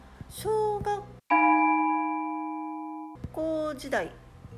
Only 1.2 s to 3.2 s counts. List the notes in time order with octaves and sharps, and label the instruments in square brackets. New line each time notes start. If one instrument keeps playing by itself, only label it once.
[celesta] D#4 F5 G#5 B5 D7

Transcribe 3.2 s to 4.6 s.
校時代、